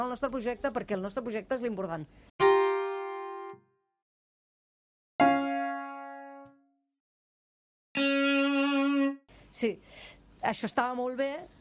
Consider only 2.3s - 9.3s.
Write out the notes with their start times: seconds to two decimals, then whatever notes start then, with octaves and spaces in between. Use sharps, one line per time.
2.40 F4 G4 A#5
5.20 C#4 F5
7.97 C#4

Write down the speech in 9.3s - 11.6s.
sí, això estava molt bé